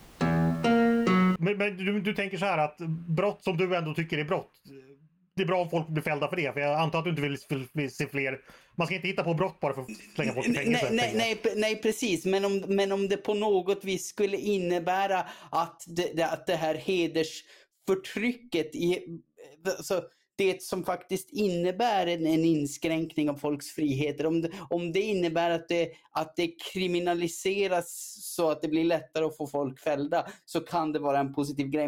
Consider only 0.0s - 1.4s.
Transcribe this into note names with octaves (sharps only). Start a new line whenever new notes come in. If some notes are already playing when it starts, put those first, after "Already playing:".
E2
A#3
F#3